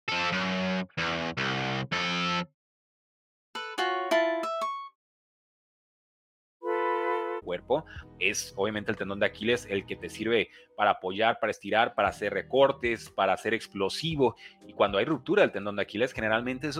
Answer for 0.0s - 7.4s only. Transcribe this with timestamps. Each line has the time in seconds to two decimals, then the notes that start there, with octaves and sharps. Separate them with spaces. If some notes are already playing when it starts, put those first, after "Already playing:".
0.08 F3 A4
0.32 F#2
0.98 E2
1.37 C2
1.92 F2 A4
3.55 A4 B4
3.78 F4 F#4 C#5 G#5
4.11 E4 F4 A5
4.43 E5
4.61 C#6
6.63 F4 A4 B4 B5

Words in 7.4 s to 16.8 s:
cuerpo, es obviamente el tendón de Aquiles el que te sirve para apoyar, para estirar, para hacer recortes, para ser explosivo, y cuando hay ruptura del tendón de Aquiles, generalmente eso